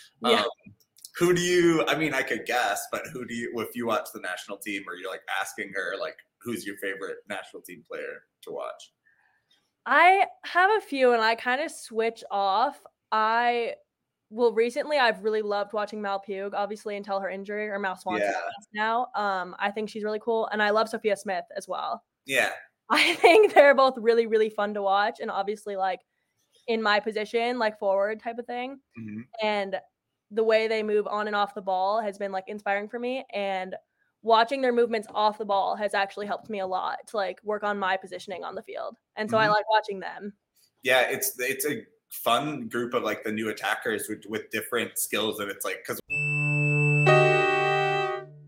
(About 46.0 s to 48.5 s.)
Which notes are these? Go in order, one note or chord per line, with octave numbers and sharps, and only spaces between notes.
D3 E7
F#4 G4 D#5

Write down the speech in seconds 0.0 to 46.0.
Yeah. Um, who do you? I mean, I could guess, but who do you? If you watch the national team, or you're like asking her, like, who's your favorite national team player to watch? I have a few and I kind of switch off. I well recently I've really loved watching Mal Pugh, obviously until her injury or Mal Swanson Yeah. now. Um I think she's really cool and I love Sophia Smith as well. Yeah, I think they're both really really fun to watch and obviously like in my position like forward type of thing Mhm. and the way they move on and off the ball has been like inspiring for me and watching their movements off the ball has actually helped me a lot to like work on my positioning on the field and so I Mhm. like watching them yeah. It's it's a fun group of like the new attackers with with different skills, and it's like because